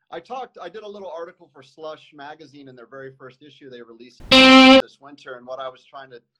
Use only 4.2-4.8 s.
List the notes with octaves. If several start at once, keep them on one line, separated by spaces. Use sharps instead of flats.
C4